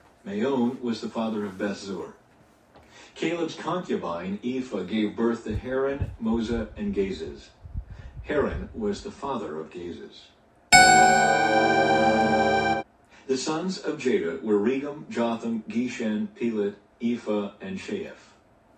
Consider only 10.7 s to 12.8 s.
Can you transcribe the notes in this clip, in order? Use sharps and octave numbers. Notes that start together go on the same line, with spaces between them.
D#2 A2 F#5 G5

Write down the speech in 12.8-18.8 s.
The sons of Jada were Regem, Jotham, Geshan, Pelet, Ephah, and Sheaph.